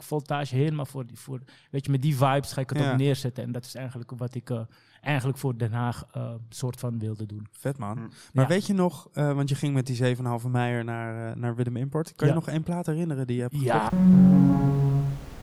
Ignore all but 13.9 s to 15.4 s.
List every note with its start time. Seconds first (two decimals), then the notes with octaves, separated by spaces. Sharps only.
13.92 F#3
14.13 C#3
14.32 C#4
14.52 C#3